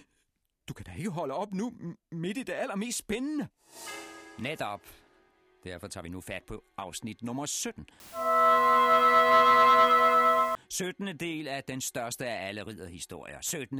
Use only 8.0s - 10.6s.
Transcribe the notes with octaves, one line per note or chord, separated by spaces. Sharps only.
B3 E5 C6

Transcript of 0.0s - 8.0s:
Du kan da ikke holde op nu, midt i det allermest spændende. Netop. Derfor tager vi nu fat på afsnit nummer 17.